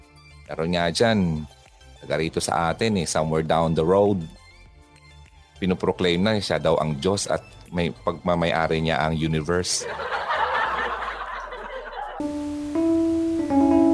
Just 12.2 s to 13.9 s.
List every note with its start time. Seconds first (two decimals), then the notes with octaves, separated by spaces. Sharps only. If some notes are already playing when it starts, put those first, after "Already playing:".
Already playing: D4
12.75 E4
13.39 D4
13.50 C#4
13.61 E4
13.71 E4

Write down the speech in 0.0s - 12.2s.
Pero nga dyan, taga sa atin eh, somewhere down the road, pinoproclaim na siya daw ang Diyos at may pagmamayari niya ang universe.